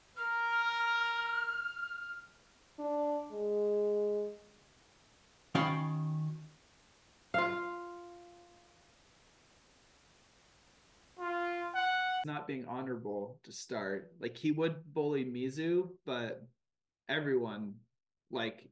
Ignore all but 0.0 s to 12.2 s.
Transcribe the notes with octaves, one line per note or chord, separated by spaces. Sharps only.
A#4 F6
D4
G#3
D#3 C#4 F#4 F5 G5 B5
F4 F5
F4
F#5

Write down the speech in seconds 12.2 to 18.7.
not being honorable to start. Like he would bully Mizu, but everyone like